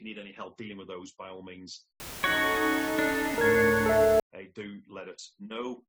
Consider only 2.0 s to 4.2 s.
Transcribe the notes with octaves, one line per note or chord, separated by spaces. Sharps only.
C#4 D#4 F#4 A4 C#5
D4
D2 A2 A#4 C#5 G#6
A4 E5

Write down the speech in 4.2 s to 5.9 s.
uh, do let us know.